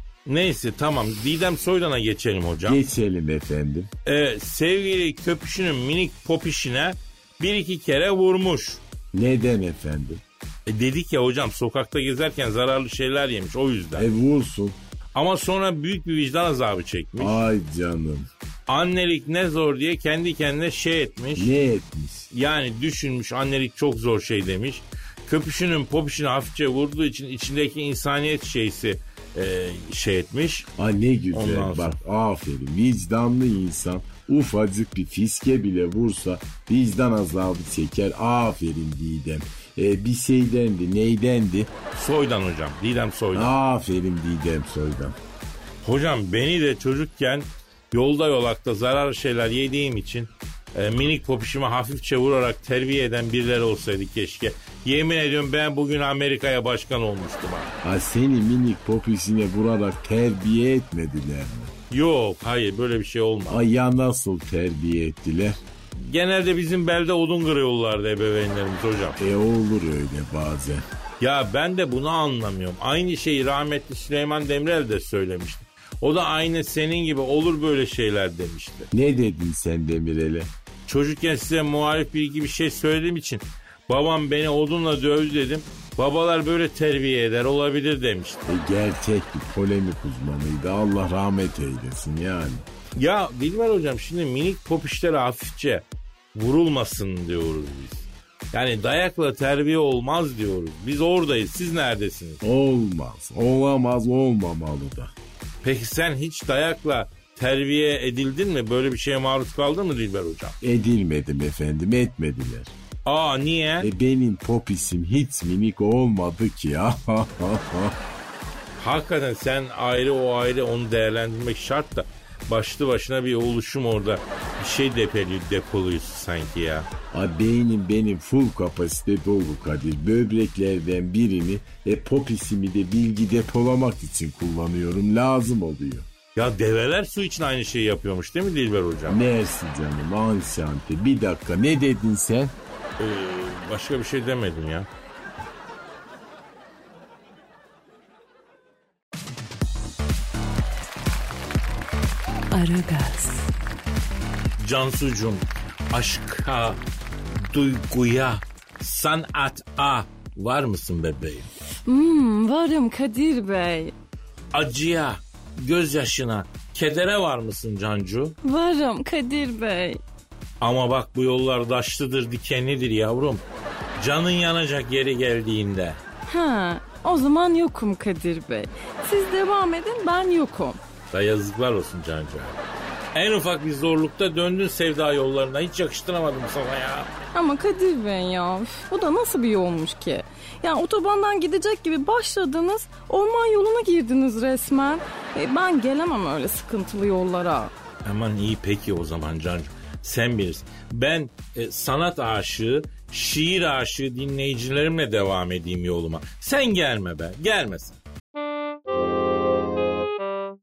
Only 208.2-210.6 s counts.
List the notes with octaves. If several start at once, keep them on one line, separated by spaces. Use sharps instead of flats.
D4
F2 G#2 G4 C5
G#4
G3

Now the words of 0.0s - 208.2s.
Neyse tamam Didem Soydan'a geçelim hocam. Geçelim efendim. Ee, sevgili köpüşünün minik popişine bir iki kere vurmuş. Neden efendim? E dedik ya hocam sokakta gezerken zararlı şeyler yemiş o yüzden. E vursun. Ama sonra büyük bir vicdan azabı çekmiş. Ay canım. Annelik ne zor diye kendi kendine şey etmiş. Ne etmiş? Yani düşünmüş annelik çok zor şey demiş. Köpüşünün popişini hafifçe vurduğu için içindeki insaniyet şeysi e, şey etmiş. Ay ne güzel Ondan bak aferin vicdanlı insan ufacık bir fiske bile vursa vicdan azabı çeker aferin Didem. E, bir şeydendi neydendi Soydan hocam. Didem Soydan. aferin Didem Soydan. Hocam beni de çocukken yolda yolakta zararlı şeyler yediğim için e, minik popişimi hafifçe vurarak terbiye eden birileri olsaydı keşke. Yemin ediyorum ben bugün Amerika'ya başkan olmuştum ha. Ha seni minik popisine vurarak terbiye etmediler mi? Yok hayır böyle bir şey olmadı. Ay ya nasıl terbiye ettiler? Genelde bizim belde odun kırıyorlardı ebeveynlerimiz hocam. E olur öyle bazen. Ya ben de bunu anlamıyorum. Aynı şeyi rahmetli Süleyman Demirel de söylemişti. O da aynı senin gibi olur böyle şeyler demişti. Ne dedin sen Demirel'e? Çocukken size muhalif bir şey söylediğim için babam beni odunla dövdü dedim. Babalar böyle terbiye eder olabilir demişti. E, gerçek bir polemik uzmanıydı Allah rahmet eylesin yani. Ya Dilber hocam şimdi minik popişlere hafifçe vurulmasın diyoruz biz. Yani dayakla terbiye olmaz diyoruz. Biz oradayız. Siz neredesiniz? Olmaz, olamaz, olmamalı da. Peki sen hiç dayakla terbiye edildin mi? Böyle bir şeye maruz kaldın mı Dilber hocam? Edilmedim efendim, etmediler. Aa niye? E benim popisim hiç minik olmadı ki ya. Hakikaten sen ayrı o ayrı onu değerlendirmek şart da başlı başına bir oluşum orada bir şey depeli depoluyorsun sanki ya. Ay beynim benim full kapasite dolu Kadir. Böbreklerden birini e popisimi de bilgi depolamak için kullanıyorum. Lazım oluyor. Ya develer su için aynı şeyi yapıyormuş değil mi Dilber hocam? Mersi canım ansante. Bir dakika ne dedin sen? Ee, başka bir şey demedim ya. Aragaz, Cansucum aşka, duyguya, sanata var mısın bebeğim? Hmm, varım Kadir Bey. Acıya, gözyaşına, kedere var mısın Cancu? Varım Kadir Bey. Ama bak bu yollar daşlıdır, dikenlidir yavrum. Canın yanacak yeri geldiğinde. Ha, o zaman yokum Kadir Bey. Siz devam edin ben yokum. Da yazıklar olsun Cancu. En ufak bir zorlukta döndün sevda yollarına. Hiç yakıştıramadım sana ya. Ama Kadir Bey ya üf, bu da nasıl bir yolmuş ki? Ya otobandan gidecek gibi başladınız orman yoluna girdiniz resmen. E, ben gelemem öyle sıkıntılı yollara. Aman iyi peki o zaman Cancu. Sen bilirsin. Ben e, sanat aşığı, şiir aşığı dinleyicilerimle devam edeyim yoluma. Sen gelme be, gelmesin.